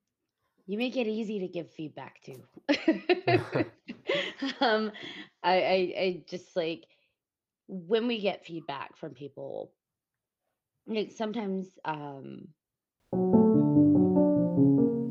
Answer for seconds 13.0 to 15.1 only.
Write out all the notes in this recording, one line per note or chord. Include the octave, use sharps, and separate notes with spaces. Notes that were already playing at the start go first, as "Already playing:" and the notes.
F#3
A3
D3
G2
F#3
D4
F3
C#3
A#3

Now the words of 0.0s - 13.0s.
You make it easy to give feedback to. um, I, I, I just like when we get feedback from people, like sometimes, um,